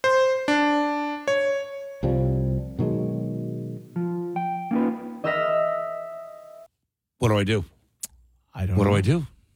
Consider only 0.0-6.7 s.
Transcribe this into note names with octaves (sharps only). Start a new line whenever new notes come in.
C5
D4
C#5
C2 C3 F3 G3
B2 D#3 F#3 G#3
F3
G5
A#3 C#4 D#4 F4 B4
D#5 E5 E6 F6 A#6 B6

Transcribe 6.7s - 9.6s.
what do I do? I don't. What know. do I do?